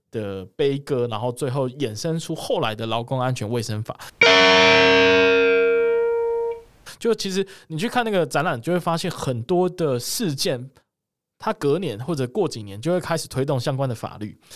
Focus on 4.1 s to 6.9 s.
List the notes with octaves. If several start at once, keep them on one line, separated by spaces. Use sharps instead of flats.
A#4 E5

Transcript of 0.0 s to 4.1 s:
的悲歌，然后最后衍生出后来的劳工安全卫生法。